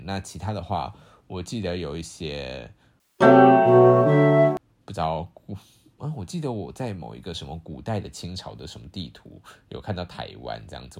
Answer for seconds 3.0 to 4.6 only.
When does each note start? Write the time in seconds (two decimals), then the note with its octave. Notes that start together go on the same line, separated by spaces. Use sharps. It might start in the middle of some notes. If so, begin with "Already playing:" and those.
3.20 C3 F#3 A3 G4 G5
3.65 B2 F#4
4.06 D3 E5